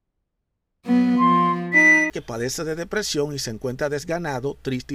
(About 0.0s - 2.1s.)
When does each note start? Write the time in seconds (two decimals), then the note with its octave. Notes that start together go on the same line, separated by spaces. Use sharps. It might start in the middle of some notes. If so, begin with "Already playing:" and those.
0.85 F#3 B3
1.18 F3 C6
1.73 D#4 B6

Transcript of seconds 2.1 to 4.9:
que padece de depresión y se encuentra desganado, triste